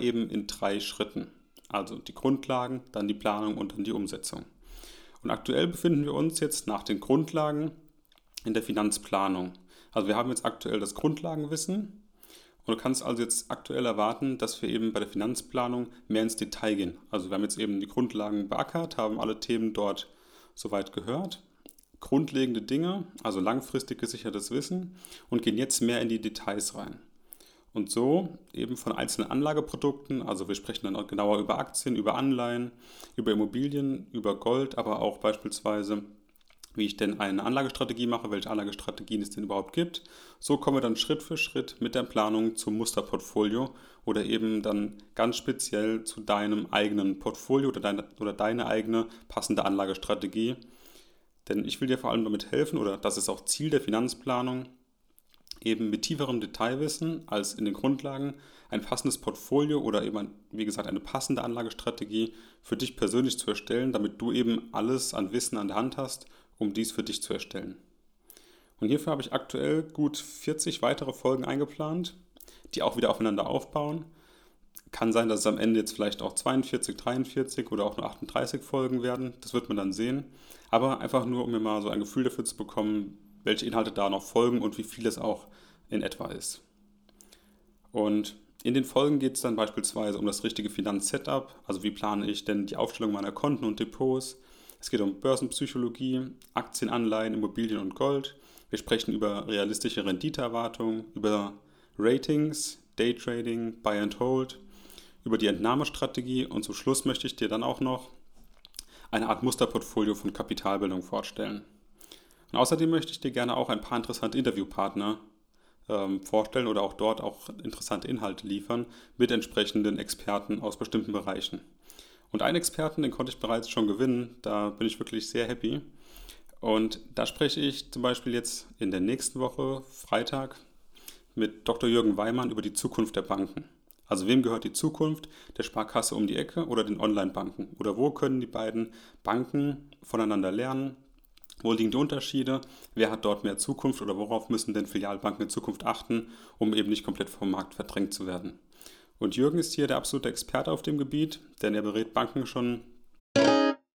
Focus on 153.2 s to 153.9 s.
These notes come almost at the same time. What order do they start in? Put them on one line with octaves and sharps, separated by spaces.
C#4 E4 A#4 D#4 G#4